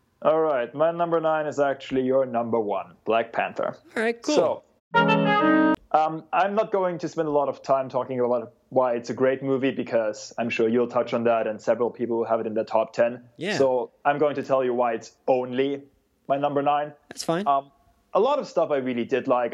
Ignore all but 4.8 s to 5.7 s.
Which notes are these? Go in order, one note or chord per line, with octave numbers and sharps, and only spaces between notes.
C#3 E3 G#3 C#4 A#4
A4
G#4
D3 G3 C4 D#4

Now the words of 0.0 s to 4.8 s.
All right, my number nine is actually your number one, Black Panther. All right, cool. So